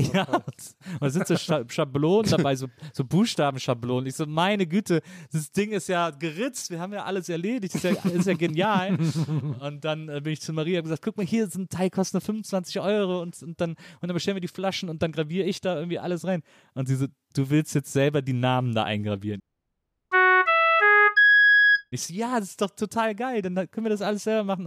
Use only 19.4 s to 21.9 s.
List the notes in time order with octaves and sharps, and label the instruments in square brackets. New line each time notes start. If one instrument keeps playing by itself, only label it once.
[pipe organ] F#4
E5
G#4
G#6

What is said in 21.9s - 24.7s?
Ich so, ja, das ist doch total geil, dann können wir das alles selber machen